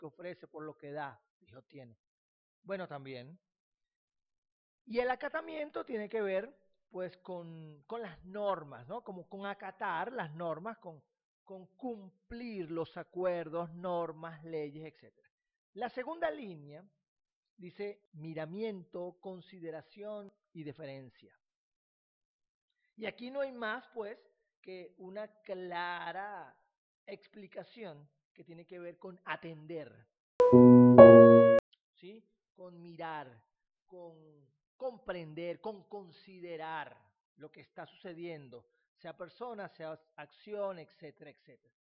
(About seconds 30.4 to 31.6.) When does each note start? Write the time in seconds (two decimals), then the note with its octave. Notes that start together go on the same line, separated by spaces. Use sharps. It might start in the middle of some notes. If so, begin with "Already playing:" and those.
Already playing: B4
30.52 B2
30.98 A#2 C#5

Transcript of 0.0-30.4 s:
ofrece, por lo que da y obtiene. Bueno, también. Y el acatamiento tiene que ver pues con, las normas, ¿no? Como con acatar las normas, con, con cumplir los acuerdos, normas, leyes, etc. La segunda línea dice miramiento, consideración y deferencia. Y aquí no hay más, pues, que una clara explicación que tiene que ver con atender,